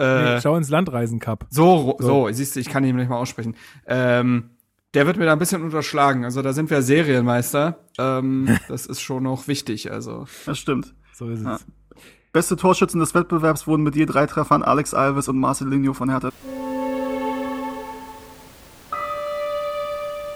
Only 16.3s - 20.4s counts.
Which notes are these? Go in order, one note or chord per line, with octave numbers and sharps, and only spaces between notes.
C4 A4 C#5
D5 D#6 B6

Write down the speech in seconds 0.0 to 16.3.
Äh, nee, Schau ins Landreisen Cup. So, so, so siehst du, ich kann ihn nicht mal aussprechen. Ähm, der wird mir da ein bisschen unterschlagen. Also da sind wir Serienmeister. Ähm, das ist schon noch wichtig. Also das stimmt. So ist es. Ja. Beste Torschützen des Wettbewerbs wurden mit je drei Treffern Alex Alves und Marcelinho von Hertha